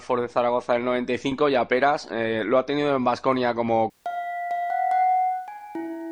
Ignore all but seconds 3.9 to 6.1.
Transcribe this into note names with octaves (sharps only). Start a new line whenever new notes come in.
F5
F5
F#5
F#5
G#5
E4